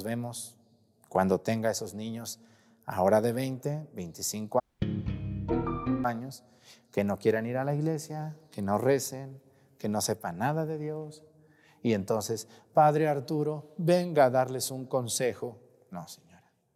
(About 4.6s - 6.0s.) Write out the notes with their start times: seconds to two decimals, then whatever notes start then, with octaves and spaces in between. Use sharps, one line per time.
4.82 G#2 C#3 F3
5.06 C2 G2 D#3
5.48 D#1 B2 B3 E4 A#4
5.67 D6
5.86 B2 C4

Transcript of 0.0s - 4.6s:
vemos cuando tenga esos niños ahora de 20, 25